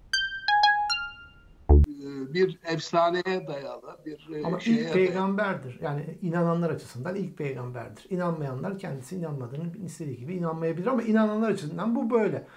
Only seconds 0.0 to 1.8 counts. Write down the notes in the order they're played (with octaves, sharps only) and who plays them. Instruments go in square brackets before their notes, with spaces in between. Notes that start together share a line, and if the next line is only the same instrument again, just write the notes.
[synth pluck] G6
G#5
G#5
F6
D2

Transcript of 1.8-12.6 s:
e, bir efsaneye dayalı bir e, Ama şeye ilk peygamberdir. Yani inananlar açısından ilk peygamberdir. İnanmayanlar kendisi inanmadığını istediği gibi inanmayabilir ama inananlar açısından bu böyle.